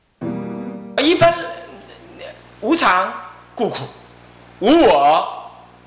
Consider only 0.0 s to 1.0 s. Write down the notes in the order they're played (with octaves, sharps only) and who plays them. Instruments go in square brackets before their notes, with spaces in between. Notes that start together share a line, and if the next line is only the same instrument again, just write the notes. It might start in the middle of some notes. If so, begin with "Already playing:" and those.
[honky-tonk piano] F2 B2 E3 [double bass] G3 A#3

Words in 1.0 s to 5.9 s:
啊，一般无常故苦，无我，